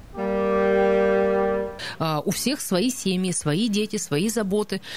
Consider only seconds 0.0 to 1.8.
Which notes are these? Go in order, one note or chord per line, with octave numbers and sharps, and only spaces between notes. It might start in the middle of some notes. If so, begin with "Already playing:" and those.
G3 A#3 G4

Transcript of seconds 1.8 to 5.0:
а, у всех свои семьи, свои дети, свои заботы.